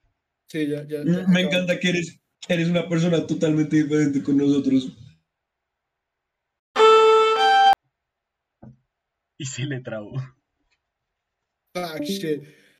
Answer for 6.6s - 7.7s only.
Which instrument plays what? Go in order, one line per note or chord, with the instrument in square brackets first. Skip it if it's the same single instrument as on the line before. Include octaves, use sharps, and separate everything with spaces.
[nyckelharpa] A4
G5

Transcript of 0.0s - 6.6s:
Sí, ya, ya. ya Me encanta que eres, eres una persona totalmente diferente con nosotros.